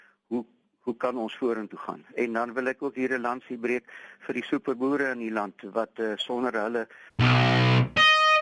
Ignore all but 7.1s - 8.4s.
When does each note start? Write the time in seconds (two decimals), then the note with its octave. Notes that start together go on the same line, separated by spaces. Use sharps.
7.20 B1
7.97 D#5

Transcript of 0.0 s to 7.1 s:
hoe hoe kan ons vorentoe gaan? En dan wil ek ook hier 'n lansie breek vir die superboere in die land wat uh, sonder hulle